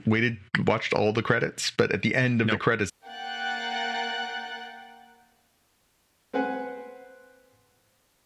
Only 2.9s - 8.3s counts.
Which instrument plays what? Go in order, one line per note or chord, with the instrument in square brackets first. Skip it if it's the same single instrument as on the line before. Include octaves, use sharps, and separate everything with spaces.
[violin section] A#3 F#5 G5 F#6 A6
[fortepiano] C4 B4 C5 F#5 G#5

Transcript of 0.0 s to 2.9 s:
waited, watched all the credits, but at the end of the credits,